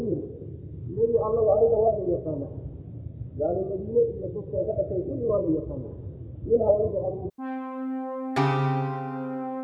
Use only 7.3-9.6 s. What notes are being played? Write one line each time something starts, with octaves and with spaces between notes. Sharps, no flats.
C4
C#3 G4